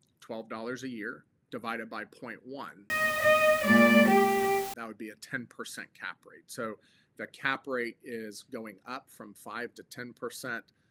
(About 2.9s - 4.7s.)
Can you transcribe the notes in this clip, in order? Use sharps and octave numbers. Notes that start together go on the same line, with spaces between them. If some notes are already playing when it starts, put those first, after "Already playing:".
Already playing: D#5
D#5
A#2 G#3 D5
G4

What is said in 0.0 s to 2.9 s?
$12 a year divided by 0.1.